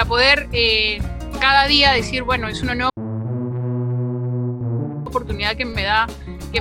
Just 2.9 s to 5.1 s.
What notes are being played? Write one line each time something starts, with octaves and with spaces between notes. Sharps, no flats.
A2
B2
B2
A#2
D3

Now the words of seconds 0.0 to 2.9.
poder... Eh, cada día decir, bueno, es una nueva